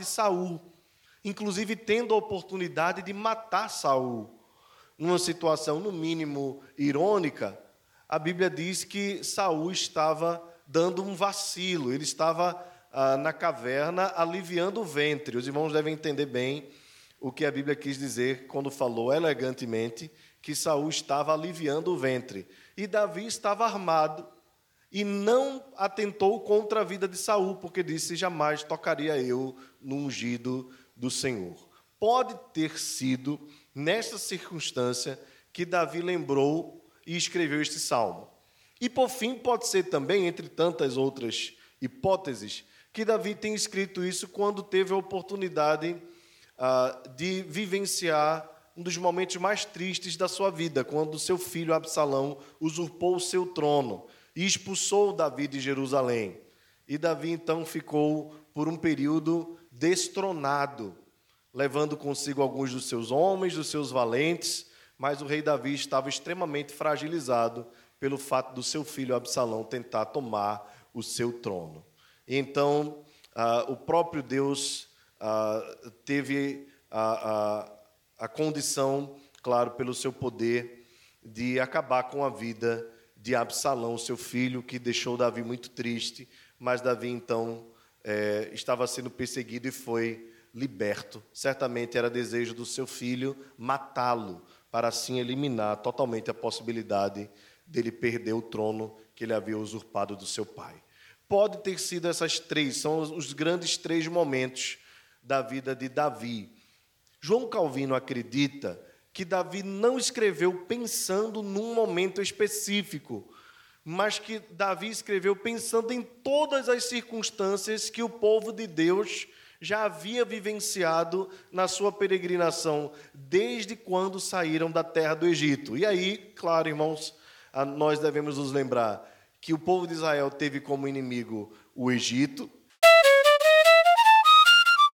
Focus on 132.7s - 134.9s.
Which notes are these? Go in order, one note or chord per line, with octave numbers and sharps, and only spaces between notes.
E5
C#5
D5
D5
D#5
E5
F5
A#5
A5
D#6
F6
F6
D6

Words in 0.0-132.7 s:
Saul, inclusive tendo a oportunidade de matar Saul. Numa situação no mínimo irônica, a Bíblia diz que Saul estava dando um vacilo, ele estava ah, na caverna aliviando o ventre. Os irmãos devem entender bem o que a Bíblia quis dizer quando falou elegantemente que Saul estava aliviando o ventre e Davi estava armado e não atentou contra a vida de Saul, porque disse: jamais tocaria eu no ungido do Senhor. Pode ter sido nesta circunstância que Davi lembrou e escreveu este salmo. E por fim, pode ser também, entre tantas outras hipóteses, que Davi tenha escrito isso quando teve a oportunidade uh, de vivenciar um dos momentos mais tristes da sua vida, quando seu filho Absalão usurpou o seu trono e expulsou Davi de Jerusalém. E Davi então ficou por um período destronado, levando consigo alguns dos seus homens, dos seus valentes, mas o rei Davi estava extremamente fragilizado pelo fato do seu filho Absalão tentar tomar o seu trono. E então, ah, o próprio Deus ah, teve a, a, a condição, claro, pelo seu poder, de acabar com a vida de Absalão, seu filho, que deixou Davi muito triste, mas Davi então é, estava sendo perseguido e foi liberto. Certamente era desejo do seu filho matá-lo, para assim eliminar totalmente a possibilidade dele perder o trono que ele havia usurpado do seu pai. Pode ter sido essas três, são os grandes três momentos da vida de Davi. João Calvino acredita que Davi não escreveu pensando num momento específico, mas que Davi escreveu pensando em todas as circunstâncias que o povo de Deus já havia vivenciado na sua peregrinação, desde quando saíram da terra do Egito. E aí, claro, irmãos, nós devemos nos lembrar que o povo de Israel teve como inimigo o Egito,